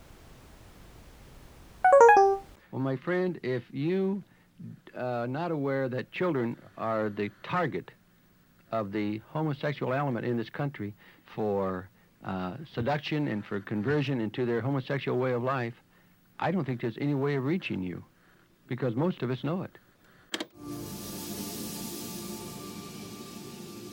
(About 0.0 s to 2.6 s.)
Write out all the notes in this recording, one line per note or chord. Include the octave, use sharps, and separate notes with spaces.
F#5
C#5
A#4
G#5
G4